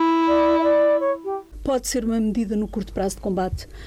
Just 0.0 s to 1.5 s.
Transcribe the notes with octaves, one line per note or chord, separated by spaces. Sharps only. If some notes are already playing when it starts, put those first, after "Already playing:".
Already playing: E4
D5
E5
D5
C#5
G4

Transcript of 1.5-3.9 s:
Pode ser uma medida no curto prazo de combate